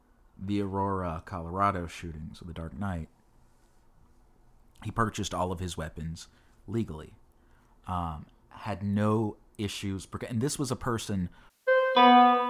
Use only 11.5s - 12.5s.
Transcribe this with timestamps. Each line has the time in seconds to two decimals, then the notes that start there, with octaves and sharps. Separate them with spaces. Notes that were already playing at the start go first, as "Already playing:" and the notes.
11.67 C5
11.97 B3 B4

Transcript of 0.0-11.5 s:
the Aurora, Colorado shootings of the Dark Knight, he purchased all of his weapons legally. Um, had no issues, and this was a person